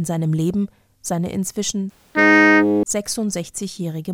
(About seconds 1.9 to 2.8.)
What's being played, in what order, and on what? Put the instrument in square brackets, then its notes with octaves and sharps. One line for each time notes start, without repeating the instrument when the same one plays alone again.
[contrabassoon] G#2 [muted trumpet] D#4